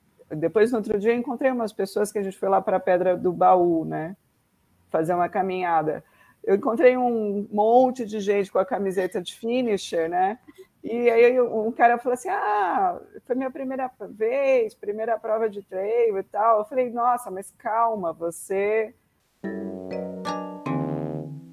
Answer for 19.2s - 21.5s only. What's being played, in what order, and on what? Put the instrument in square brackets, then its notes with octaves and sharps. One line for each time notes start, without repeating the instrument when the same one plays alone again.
[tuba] F#2 [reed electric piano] G3 E4 [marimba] A4 A6 A#6
[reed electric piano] F#3 A#4 [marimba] B4 D5 D#5
[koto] D4 G#5 A#5 [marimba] B4 D#5
[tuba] D#2 [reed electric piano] D3 [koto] E3 [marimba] C4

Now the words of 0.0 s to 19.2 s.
Depois, no outro dia, encontrei umas pessoas que a gente foi lá para a Pedra do Baú, né? Fazer uma caminhada. Eu encontrei um monte de gente com a camiseta de finisher, né? E aí um cara falou assim: Ah, foi minha primeira vez, primeira prova de trail e tal. Eu falei, nossa, mas calma, você